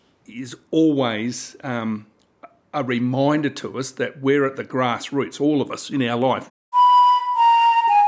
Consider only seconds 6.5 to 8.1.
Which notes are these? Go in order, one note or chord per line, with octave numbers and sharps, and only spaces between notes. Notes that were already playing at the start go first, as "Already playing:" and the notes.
B5
A#5
G#5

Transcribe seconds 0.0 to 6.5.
is always um, a reminder to us that we're at the grassroots, all of us in our life,